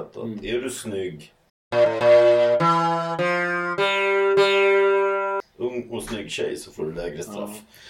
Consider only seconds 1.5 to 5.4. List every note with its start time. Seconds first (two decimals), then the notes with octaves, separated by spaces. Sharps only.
1.72 A#2
1.86 A2
2.01 A#2
2.60 E3
3.19 F3
3.78 G3
4.37 G3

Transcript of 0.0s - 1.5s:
Att, Mm. Är du snygg,